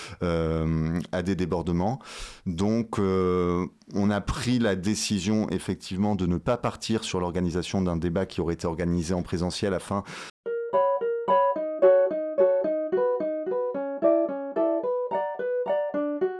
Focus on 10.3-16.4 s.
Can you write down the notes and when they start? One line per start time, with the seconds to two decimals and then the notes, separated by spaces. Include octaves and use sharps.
10.46 A#4
10.73 C#5 F#5 B5
11.01 A#4
11.28 C#5 F#5 B5
11.56 D#4
11.82 F#4 A4 C#5
12.11 D#4
12.38 F#4 A4 C#5
12.64 D#4
12.92 F#4 B4
13.20 D#4
13.46 F#4 B4
13.74 C#4
14.02 E4 A4 D5
14.28 C#4
14.56 E4 A4 D5
14.83 B4
15.11 D5 F#5 A#5
15.39 B4
15.66 D5 F#5 A#5
15.94 D4
16.21 F#4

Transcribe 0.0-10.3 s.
euh, à des débordements. Donc on a pris la décision effectivement de ne pas partir sur l'organisation d'un débat qui aurait été organisé en présentiel afin